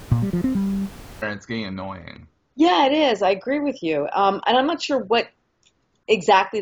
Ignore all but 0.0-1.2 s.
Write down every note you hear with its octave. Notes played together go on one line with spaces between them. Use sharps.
A#2
G3
F3
C4
G3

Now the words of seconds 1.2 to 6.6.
and it's getting annoying. Yeah, it is. I agree with you. Um, and I'm not sure what exactly